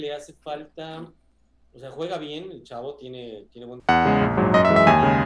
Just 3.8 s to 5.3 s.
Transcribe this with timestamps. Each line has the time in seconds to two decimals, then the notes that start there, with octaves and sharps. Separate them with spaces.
3.89 E2 F#5
4.05 C#3 G#3
4.21 A#1
4.37 G#2 F#3
4.54 F#2 D#5
4.65 E5
4.70 E3 G#3
4.76 E5
4.87 D#2 G#5
5.03 C#3 G#3